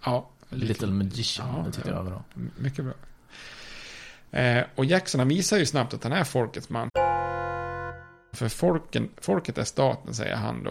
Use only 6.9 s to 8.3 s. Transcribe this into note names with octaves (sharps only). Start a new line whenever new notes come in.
F1 F4 B4 C5 G#5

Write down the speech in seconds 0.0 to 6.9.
Ja. Little Magician, ja, det tyckte jag var bra. Mycket bra. Eh, och Jackson visar ju snabbt att han är folkets man.